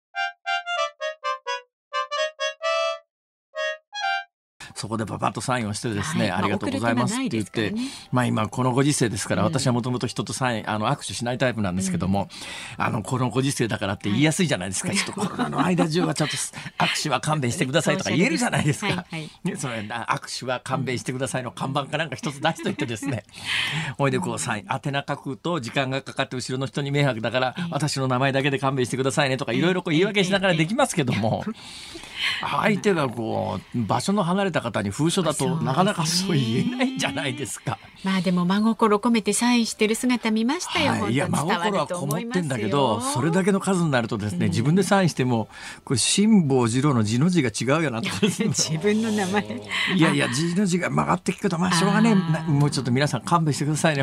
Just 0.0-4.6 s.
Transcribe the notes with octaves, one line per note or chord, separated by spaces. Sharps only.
F5 G5
F5 G5
F5
D5 E5
C#5 D#5
C5 D5
B4 C#5
C5 D5
D5
C#5 D#5
C#5 D#5
D5 E5
C#5 D#5
G#5
F5 G5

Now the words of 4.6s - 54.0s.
そこでパパッとサインをしてですね、ありがとうございますって言って、まあ今このご時世ですから、私はもともと人とサイン、あの握手しないタイプなんですけども、あのこのご時世だからって言いやすいじゃないですか。ちょっとコロナの間中はちょっと握手は勘弁してくださいとか言えるじゃないですか。ね、それ握手は勘弁してくださいの看板かなんか一つ出しといてですね、ほいでこうサイン、宛名書くと時間がかかって後ろの人に迷惑だから、私の名前だけで勘弁してくださいねとかいろいろ言い訳しながらできますけども、相手がこう場所の離れた方に封書だとなかなかそう言えないんじゃないですか。まあでも真心込めてサインしてる姿見ましたよ。はい、いや真心はこもってんだけど、それだけの数になるとですね、自分でサインしてもこれ辛坊治郎の字の字が違うよなと 自分の名前。いやいや字の字が曲がってきくとまあしょうがねもうちょっと皆さん勘弁してくださいね。